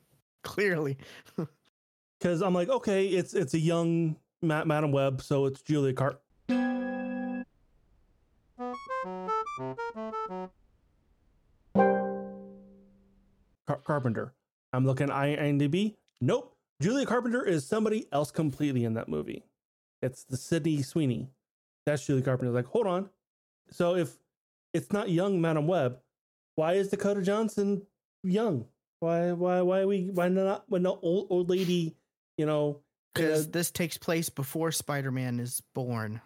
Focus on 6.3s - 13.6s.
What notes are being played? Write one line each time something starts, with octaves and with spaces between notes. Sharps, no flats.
G3 B3 C5 G5 G#6 E7
B3
C#6
C5
F#3
A4
D6
C3
A#4
A3
A4
F#3
G3 A#4 C5 G5